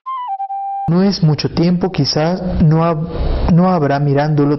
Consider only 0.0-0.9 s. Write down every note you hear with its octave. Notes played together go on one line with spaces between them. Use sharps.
C6
B5
G5
G5
G5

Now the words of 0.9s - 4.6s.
no es mucho tiempo, quizás no, no habrá mirándolo